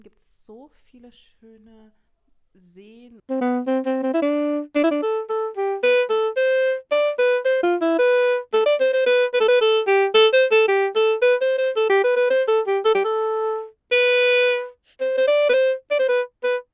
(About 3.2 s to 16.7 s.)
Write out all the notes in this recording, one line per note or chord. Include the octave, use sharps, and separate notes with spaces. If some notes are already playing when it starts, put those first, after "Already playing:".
C4
B3
C4
C4
C4
E4
D4
D4
E4
D4
A4
A4
G4
B4
A4
C5
D5
B4
C5
F4
E4
B4
A4
D5
C5
C5
B4
B4
A4
B4
A4
G4
A4
C5
A4
G4
A4
B4
C5
C5
A4
G4
B4
B4
C5
A4
G4
A4
G4
A4
B4
C5
C5
D5
B4
C5
D5
C5
B4
B4